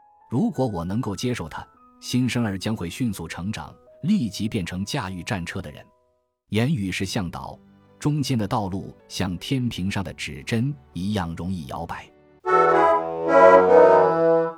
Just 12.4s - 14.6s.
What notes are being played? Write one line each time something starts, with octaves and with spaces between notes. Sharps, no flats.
E2 F#4 A4
F#4
E4 G#4
E2
F#2 C#4 E4
E3 B3 D#4